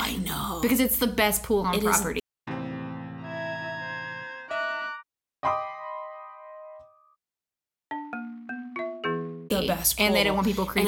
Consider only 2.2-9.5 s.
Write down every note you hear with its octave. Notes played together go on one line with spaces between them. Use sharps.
D#2 A2 C3 E3 C4
E4 E5 A#5 G#6
C5
D#5 E5 A#5 D6 F#6
D#5 G5 B5 C6 D6 D#6
D4
A#3
B3
F4 E5
E3 B3 E4 G#4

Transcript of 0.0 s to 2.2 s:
I know. Because it's the best pool on It is property.